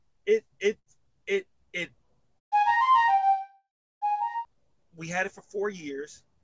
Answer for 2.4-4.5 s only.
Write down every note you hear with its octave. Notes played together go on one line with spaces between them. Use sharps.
G#5
A#5
C6
A#5
G5
G5
G#5
A#5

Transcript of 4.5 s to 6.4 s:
we had it for four years.